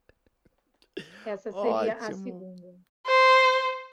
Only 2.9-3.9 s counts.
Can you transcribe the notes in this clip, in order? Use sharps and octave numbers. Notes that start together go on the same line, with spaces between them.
C5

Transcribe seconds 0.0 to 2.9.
Essa seria ótimo, a segunda.